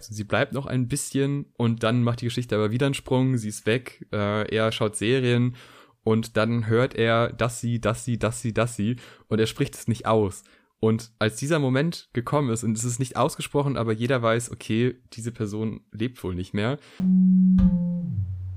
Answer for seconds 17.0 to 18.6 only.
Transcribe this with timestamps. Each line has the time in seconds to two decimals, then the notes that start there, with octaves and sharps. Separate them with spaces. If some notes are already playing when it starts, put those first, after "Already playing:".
Already playing: F#3
17.58 F3
18.13 F#2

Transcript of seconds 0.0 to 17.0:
Sie bleibt noch ein bisschen und dann macht die Geschichte aber wieder einen Sprung. Sie ist weg. Äh, er schaut Serien und dann hört er, dass sie, dass sie, dass sie, dass sie und er spricht es nicht aus. Und als dieser Moment gekommen ist, und es ist nicht ausgesprochen, aber jeder weiß, okay, diese Person lebt wohl nicht mehr,